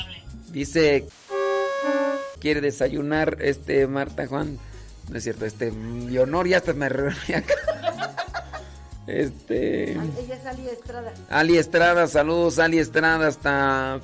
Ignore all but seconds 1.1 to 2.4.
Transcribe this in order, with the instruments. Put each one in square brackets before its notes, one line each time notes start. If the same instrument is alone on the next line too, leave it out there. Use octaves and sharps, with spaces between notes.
[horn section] G4 [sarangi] C#5
[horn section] C#4 D4